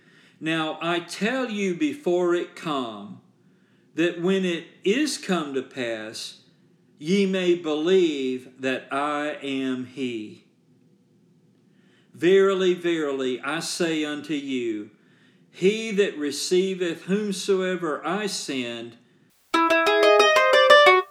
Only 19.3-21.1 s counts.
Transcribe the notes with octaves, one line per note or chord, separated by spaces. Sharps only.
E4
E4
G#4
D#5
D#5
C5
D5
D5
F#4